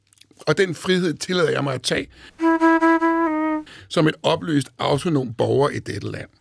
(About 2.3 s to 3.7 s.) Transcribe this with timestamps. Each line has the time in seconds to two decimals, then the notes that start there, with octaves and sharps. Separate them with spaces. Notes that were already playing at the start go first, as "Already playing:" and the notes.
2.40 E4
2.59 E4
2.80 E4
3.00 E4
3.26 D#4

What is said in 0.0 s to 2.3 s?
Og den frihed tillader jeg mig at tage